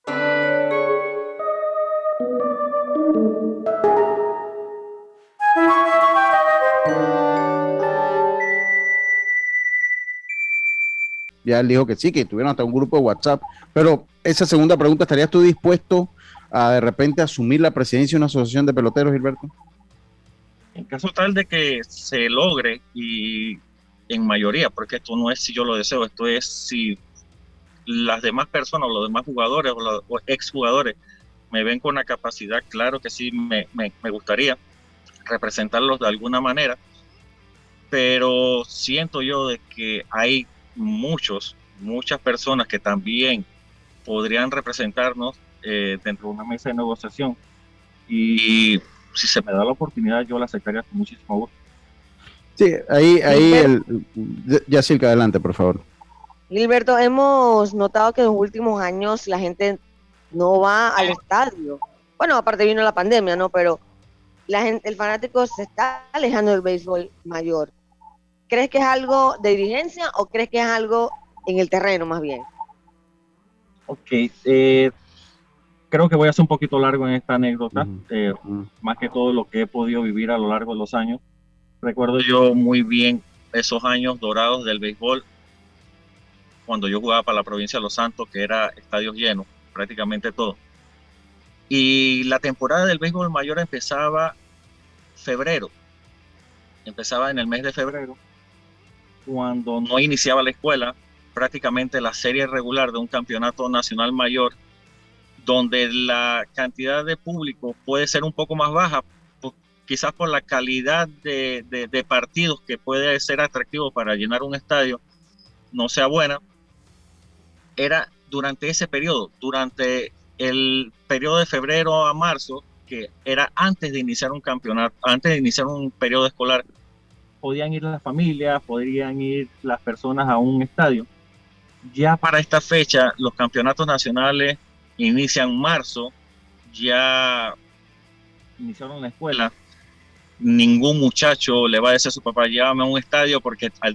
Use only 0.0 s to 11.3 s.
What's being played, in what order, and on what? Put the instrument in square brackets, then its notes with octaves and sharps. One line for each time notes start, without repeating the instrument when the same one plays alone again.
[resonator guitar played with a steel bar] D3 C4 D4 [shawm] B4
[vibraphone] C#5
[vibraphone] G#4 [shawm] C#6
[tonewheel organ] D#5
B3
D5
D#4
A3
[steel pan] E5
G#4
A#5
[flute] G#5
E4
C#6
E5
C#6
G5
D#5
D#5
C5
[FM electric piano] D#3 [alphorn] D4 [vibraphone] B4 F#5
[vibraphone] G4 C#5
[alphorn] G3 [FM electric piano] G#4 A5
[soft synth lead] B6
D7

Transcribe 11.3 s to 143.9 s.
Ya él dijo que sí, que tuvieron hasta un grupo de WhatsApp. Pero esa segunda pregunta, ¿estarías tú dispuesto a de repente asumir la presidencia de una asociación de peloteros, Gilberto? En caso tal de que se logre y en mayoría, porque esto no es si yo lo deseo, esto es si las demás personas, los demás jugadores o los exjugadores me ven con la capacidad, claro que sí me, me, me gustaría representarlos de alguna manera, pero siento yo de que hay muchos, muchas personas que también podrían representarnos eh, dentro de una mesa de negociación. Y si se me da la oportunidad, yo la aceptaría con muchísimo gusto. Sí, ahí, ahí, el, ya que adelante, por favor. Gilberto, hemos notado que en los últimos años la gente no va al estadio. Bueno, aparte vino la pandemia, ¿no? Pero la gente, el fanático se está alejando del béisbol mayor. ¿Crees que es algo de dirigencia o crees que es algo en el terreno más bien? Ok, eh, creo que voy a ser un poquito largo en esta anécdota, eh, más que todo lo que he podido vivir a lo largo de los años. Recuerdo yo muy bien esos años dorados del béisbol, cuando yo jugaba para la provincia de Los Santos, que era estadios llenos, prácticamente todo. Y la temporada del béisbol mayor empezaba febrero, empezaba en el mes de febrero, cuando no iniciaba la escuela, prácticamente la serie regular de un campeonato nacional mayor donde la cantidad de público puede ser un poco más baja, pues, quizás por la calidad de, partidos que puede ser atractivo para llenar un estadio, no sea buena, era durante ese periodo, durante el periodo de febrero a marzo, que era antes de iniciar un campeonato, antes de iniciar un periodo escolar, podían ir las familias, podrían ir las personas a un estadio. Ya para esta fecha, los campeonatos nacionales inician marzo, ya iniciaron la escuela, ningún muchacho le va a decir a su papá, llévame a un estadio porque al